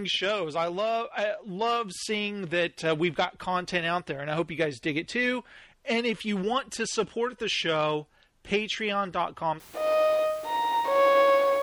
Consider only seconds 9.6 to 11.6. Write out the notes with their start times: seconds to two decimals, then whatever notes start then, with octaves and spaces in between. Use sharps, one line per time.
9.77 D#5
10.46 A#5
10.89 C#5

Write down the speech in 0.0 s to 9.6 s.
shows. I love I love seeing that uh, we've got content out there, and I hope you guys dig it too. And if you want to support the show, patreon.com